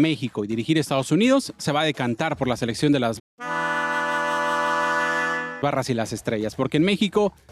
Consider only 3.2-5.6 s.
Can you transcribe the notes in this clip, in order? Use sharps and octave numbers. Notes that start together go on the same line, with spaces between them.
E3 B3 D4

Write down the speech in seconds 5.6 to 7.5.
barras y las estrellas, porque en México